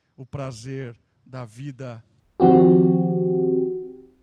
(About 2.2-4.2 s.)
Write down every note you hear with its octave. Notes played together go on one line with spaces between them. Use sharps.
D#3 F3 C4 F#4 G4